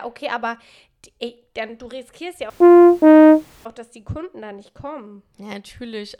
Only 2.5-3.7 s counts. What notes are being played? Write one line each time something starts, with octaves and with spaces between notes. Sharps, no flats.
F4
D#4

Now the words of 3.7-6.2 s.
auch, dass die Kunden da nicht kommen. Ja, natürlich,